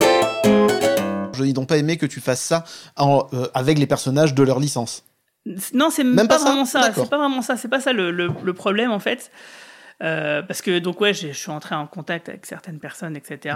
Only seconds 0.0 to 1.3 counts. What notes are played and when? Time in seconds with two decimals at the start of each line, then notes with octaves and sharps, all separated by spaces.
0.01 C4 D#4 F4 G4 A4 D5
0.22 E5
0.44 G#3 C4 G#4
0.68 F#4 F#5
0.81 G4 C#5 F5 F#5
0.97 G2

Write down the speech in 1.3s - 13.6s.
Je ils n'ont pas aimé que tu fasses ça avec les personnages de leur licence. Non, c'est même pas, vraiment ça. C'est pas vraiment ça. C'est pas ça le, le, problème en fait. Euh, parce que donc ouais, je suis entré en contact avec certaines personnes, etc.